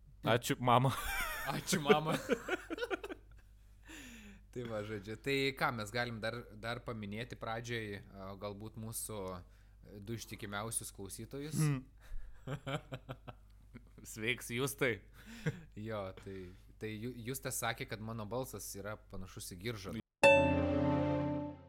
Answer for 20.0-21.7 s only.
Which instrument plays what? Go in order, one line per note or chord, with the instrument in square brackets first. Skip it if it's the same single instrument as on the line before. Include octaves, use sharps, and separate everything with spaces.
[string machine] F2 C#3 C4 [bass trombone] D4 [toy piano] C#5 [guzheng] A5